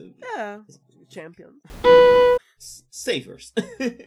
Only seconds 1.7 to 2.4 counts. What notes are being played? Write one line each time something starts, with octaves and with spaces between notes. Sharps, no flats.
B4